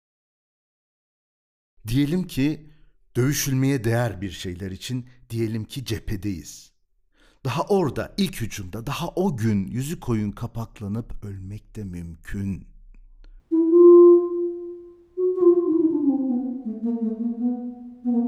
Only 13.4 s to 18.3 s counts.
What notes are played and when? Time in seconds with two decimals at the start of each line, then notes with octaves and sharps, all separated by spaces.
13.51 E4
13.70 F4
15.17 F#4
15.36 F#4
15.42 F4
15.66 D#4
15.73 E4
15.80 D#4
15.91 D4
16.02 C#4
16.09 C4
16.28 B3
16.65 A3
16.83 A#3
17.02 A3
17.20 A#3
17.38 B3
18.04 B3
18.12 A#3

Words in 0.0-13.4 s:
Diyelim ki dövüşülmeye değer bir şeyler için diyelim ki cephedeyiz. Daha orada ilk hücumda daha o gün yüzü koyun kapaklanıp ölmek de mümkün.